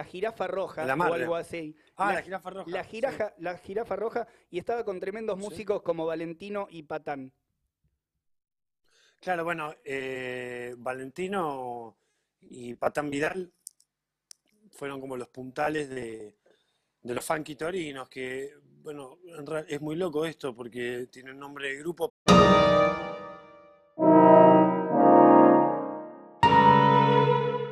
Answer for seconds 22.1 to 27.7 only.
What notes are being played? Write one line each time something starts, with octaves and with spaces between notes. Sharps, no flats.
C2 F2 D#3 E3 A4 D5 A#5 D#6
C3 D#3 F#3 D#4 E4
D3 F3 G#3 A#3 C#4 D#4
C#3 G3 G#3 A4 B4 A#5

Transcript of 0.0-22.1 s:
Jirafa Roja, La o algo así. Ah, La Jirafa Roja, La jirafa, la jirafa Roja, y estaba con tremendos músicos como Valentino y Patán. Claro, bueno, eh, Valentino y Patán Vidal fueron como los puntales de, de los Funky Torinos, que, bueno, es muy loco esto porque tiene un nombre de grupo,